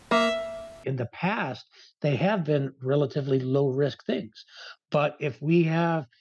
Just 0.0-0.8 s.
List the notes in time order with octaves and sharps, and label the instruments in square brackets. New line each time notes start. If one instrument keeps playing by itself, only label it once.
[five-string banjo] A#3 [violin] E5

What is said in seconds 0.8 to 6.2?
In the past, they have been relatively low risk things. But if we have